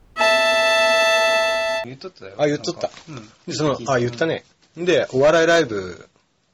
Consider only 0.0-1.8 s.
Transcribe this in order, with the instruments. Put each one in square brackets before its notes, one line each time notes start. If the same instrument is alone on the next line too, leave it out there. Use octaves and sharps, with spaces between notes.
[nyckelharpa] E5 A5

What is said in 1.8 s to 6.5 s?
うん、言っとったよ。あ言っとったなんかうん。で、その、あ、言った。ね。で、お笑いライブ